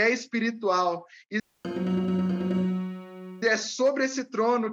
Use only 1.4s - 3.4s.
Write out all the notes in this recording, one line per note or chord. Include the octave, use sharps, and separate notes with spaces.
F3
F#3
F#3
F#3
F#3
F#3
F3
F#3
F#3